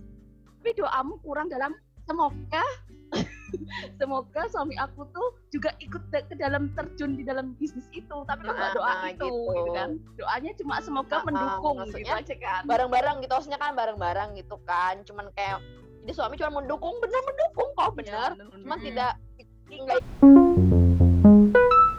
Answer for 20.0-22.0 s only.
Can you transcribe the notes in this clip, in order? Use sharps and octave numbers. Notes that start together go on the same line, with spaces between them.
C#4
F4
F#2
F2
F2
G#3
B4
E6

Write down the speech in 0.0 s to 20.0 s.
tapi doamu kurang dalam semoga semoga suami aku tuh juga ikut ke dalam terjun di dalam bisnis itu. Tapi kan doa Nah, itu gitu. gitu kan? Doanya cuma semoga Ah, mendukung maksudnya gitu aja kan. bareng-bareng gitu maksudnya kan bareng-bareng gitu kan. Cuman kayak jadi suami cuma mendukung bener mendukung kok Iya, cuman Mm-mm. tidak nggak